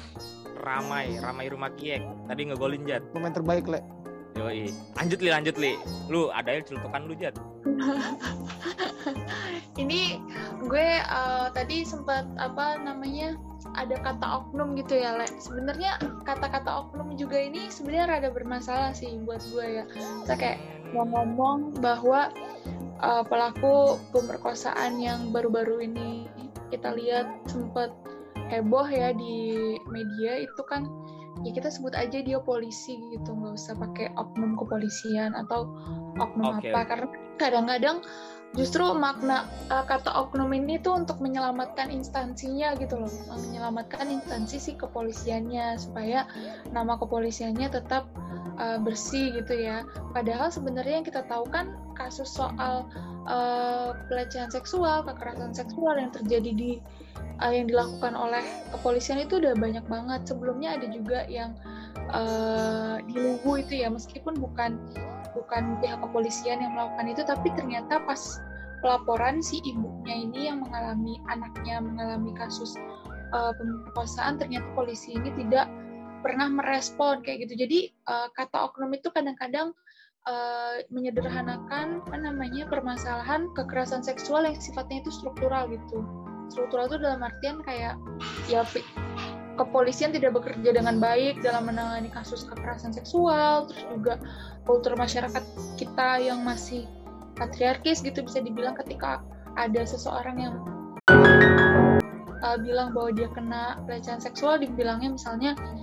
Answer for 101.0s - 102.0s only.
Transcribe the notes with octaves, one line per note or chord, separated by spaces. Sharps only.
F#1 F2 C#3 F#3 F#6
G#6
A#6
G#6
F#1 C#3 F#3